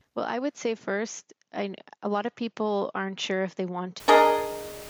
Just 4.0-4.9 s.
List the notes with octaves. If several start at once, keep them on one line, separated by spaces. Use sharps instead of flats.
D4 G#4 A#4 D#5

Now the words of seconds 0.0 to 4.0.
Well, I would say first, I, a lot of people aren't sure if they want